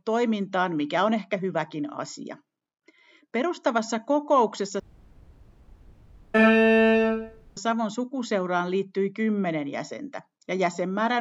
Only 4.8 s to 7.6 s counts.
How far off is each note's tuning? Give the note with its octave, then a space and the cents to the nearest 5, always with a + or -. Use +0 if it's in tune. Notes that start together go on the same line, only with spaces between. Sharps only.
A3 +25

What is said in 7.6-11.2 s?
Savon sukuseuraan liittyi kymmenen jäsentä, ja jäsenmäärä